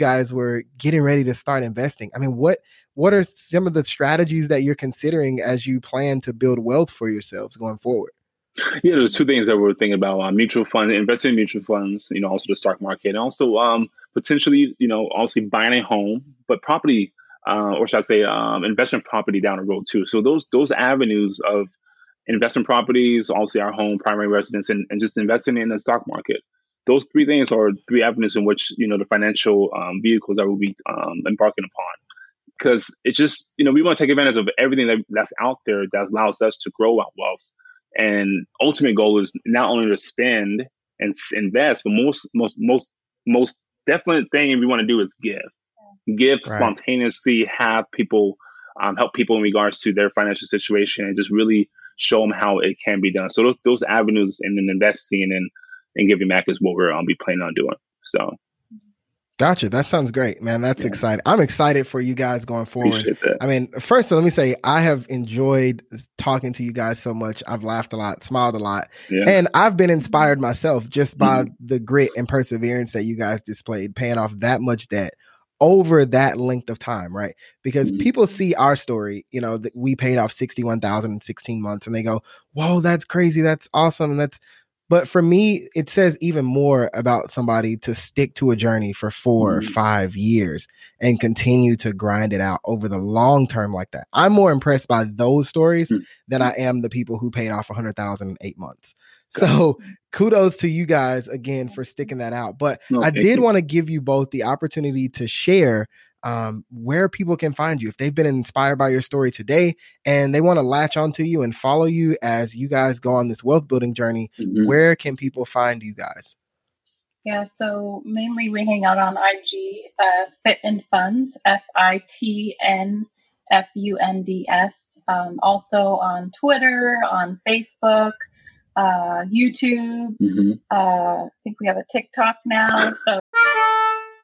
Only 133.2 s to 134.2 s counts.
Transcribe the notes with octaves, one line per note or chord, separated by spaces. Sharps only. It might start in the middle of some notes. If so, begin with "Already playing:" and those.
A#4
D5
A4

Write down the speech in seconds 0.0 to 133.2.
guys were getting ready to start investing. I mean what what are some of the strategies that you're considering as you plan to build wealth for yourselves going forward? Yeah there's two things that we're thinking about uh, mutual funds investing in mutual funds you know also the stock market and also um potentially you know obviously buying a home but property uh, or should I say, um, investment property down the road too. So those those avenues of investment properties, obviously our home, primary residence, and, and just investing in the stock market. Those three things are three avenues in which you know the financial um, vehicles that we'll be um, embarking upon. Because it's just you know we want to take advantage of everything that, that's out there that allows us to grow our wealth. And ultimate goal is not only to spend and invest, but most most most most definite thing we want to do is give, give right. spontaneously, have people um, help people in regards to their financial situation, and just really show them how it can be done. So those those avenues and then investing and and giving back is what we're um be planning on doing. So Gotcha. That sounds great, man. That's yeah. exciting. I'm excited for you guys going forward. I mean, first, let me say I have enjoyed talking to you guys so much. I've laughed a lot, smiled a lot, yeah. and I've been inspired myself just by mm-hmm. the grit and perseverance that you guys displayed, paying off that much debt over that length of time, right? Because mm-hmm. people see our story, you know, that we paid off 61,000 in 16 months and they go, "Whoa, that's crazy. That's awesome." And that's but for me, it says even more about somebody to stick to a journey for 4 mm-hmm. or five years and continue to grind it out over the long term like that. I'm more impressed by those stories mm-hmm. than I am the people who paid off a hundred thousand in eight months. So kudos to you guys again for sticking that out. But no, I did want to give you both the opportunity to share um, where people can find you if they've been inspired by your story today and they want to latch onto you and follow you as you guys go on this wealth building journey. Mm-hmm. Where can people find you guys? Yeah, so mainly we hang out on IG, uh, Fit and Funds, F I T N F U N D S. Um, also on Twitter, on Facebook, uh, YouTube. Mm-hmm. Uh, I think we have a TikTok now, so